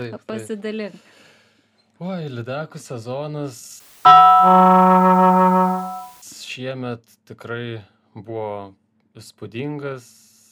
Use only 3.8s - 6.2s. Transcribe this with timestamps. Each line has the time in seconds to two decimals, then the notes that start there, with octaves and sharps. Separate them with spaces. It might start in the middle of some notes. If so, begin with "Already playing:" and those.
4.05 F#5 B5 E6
4.42 F#3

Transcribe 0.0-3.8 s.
Pasidalink. Oi, lydekų sezonas